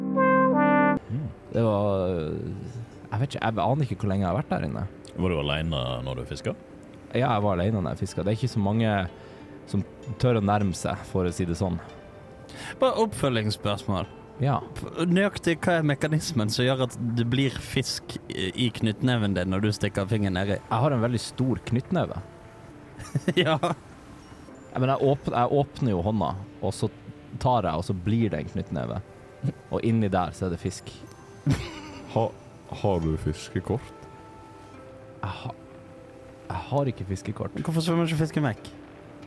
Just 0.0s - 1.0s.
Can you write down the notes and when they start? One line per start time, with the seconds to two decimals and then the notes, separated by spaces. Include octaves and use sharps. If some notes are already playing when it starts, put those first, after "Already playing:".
Already playing: D#3 G3 C4
0.16 C5
0.53 D4